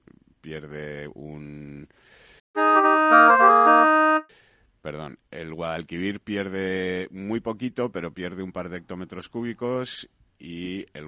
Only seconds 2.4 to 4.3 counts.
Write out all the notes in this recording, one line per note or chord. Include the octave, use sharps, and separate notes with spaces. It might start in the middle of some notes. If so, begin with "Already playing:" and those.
D#4 G#4
G4
D#4
A#3 A#4
C5
A#3 G4
G#4
D#4